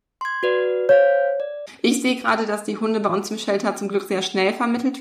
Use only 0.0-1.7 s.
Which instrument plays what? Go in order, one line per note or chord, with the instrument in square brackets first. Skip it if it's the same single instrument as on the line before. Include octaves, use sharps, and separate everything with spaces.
[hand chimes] C6 G#6
F#4 B4 D5
[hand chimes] C5 F5 G6 [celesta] C#5
[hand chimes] D5